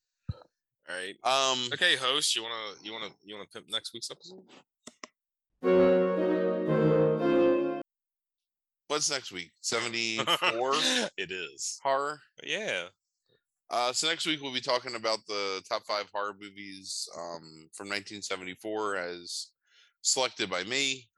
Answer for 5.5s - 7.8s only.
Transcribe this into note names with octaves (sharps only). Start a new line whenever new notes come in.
F#3 C4 F#4 A#4 C#5
F#3 A#3 D#4
D#3 A3 D#4 A4 C5
C#4 F4 C5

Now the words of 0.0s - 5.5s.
All right. Um, Okay, host, you wanna you wanna you wanna pimp next week's episode?